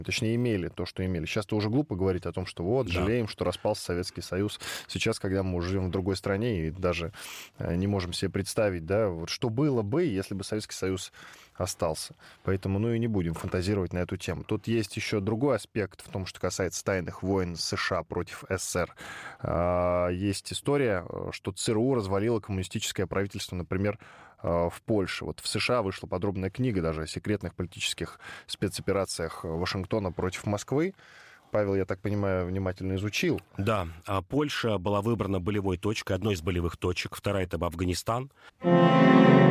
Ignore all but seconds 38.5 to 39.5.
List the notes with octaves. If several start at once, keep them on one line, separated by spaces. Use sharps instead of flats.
C#3 E3 F3 A3 C4
F#3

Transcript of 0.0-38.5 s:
Точнее, имели то, что имели. Сейчас-то уже глупо говорить о том, что вот, да. жалеем, что распался Советский Союз. Сейчас, когда мы уже живем в другой стране и даже э, не можем себе представить, да, вот что было бы, если бы Советский Союз остался. Поэтому, ну и не будем фантазировать на эту тему. Тут есть еще другой аспект в том, что касается тайных войн США против СССР. А, есть история, э, что ЦРУ развалило коммунистическое правительство, например, в Польше. Вот в США вышла подробная книга даже о секретных политических спецоперациях Вашингтона против Москвы. Павел, я так понимаю, внимательно изучил. Да, а Польша была выбрана болевой точкой, одной из болевых точек, вторая это Афганистан,